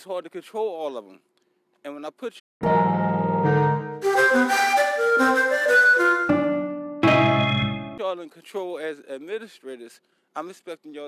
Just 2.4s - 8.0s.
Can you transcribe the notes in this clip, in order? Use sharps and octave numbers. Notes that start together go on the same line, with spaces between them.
G#2 E3 F#3 A#4 D#5 A#5
D3 D#4
G4
C5
B3
G5
D5
A#4
C4
C5
D5
B4
F4
D4
A2 C3 G#3 C#4 E4 D#5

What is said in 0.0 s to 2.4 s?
hard to control all of them. And when I put